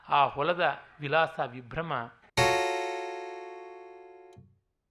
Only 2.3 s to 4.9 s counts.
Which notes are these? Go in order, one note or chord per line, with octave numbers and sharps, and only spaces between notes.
F4 F#4 A4 C#5 A#5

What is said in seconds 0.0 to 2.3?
ಆ ಹೊಲದ ವಿಲಾಸ ವಿಭ್ರಮ,